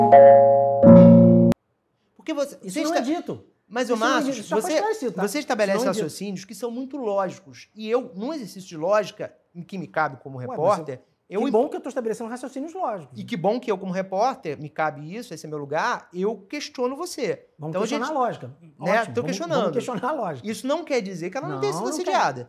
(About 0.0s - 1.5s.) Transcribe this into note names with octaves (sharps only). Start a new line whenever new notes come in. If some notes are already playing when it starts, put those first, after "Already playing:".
Already playing: A#2 G#3 F5 G#5
C#5 F5
A#1 A#2 F3 A#3 C#5